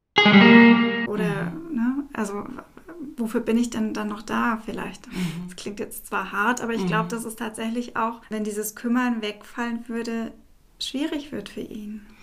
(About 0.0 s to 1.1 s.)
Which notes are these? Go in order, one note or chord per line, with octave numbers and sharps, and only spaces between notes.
G#4
G#3
G3
A#3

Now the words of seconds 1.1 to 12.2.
Oder, mhm. ne, also wofür bin ich denn dann noch da vielleicht? Mhm. Das klingt jetzt zwar hart, aber ich glaube, mhm. dass es tatsächlich auch, wenn dieses Kümmern wegfallen würde, schwierig wird für ihn.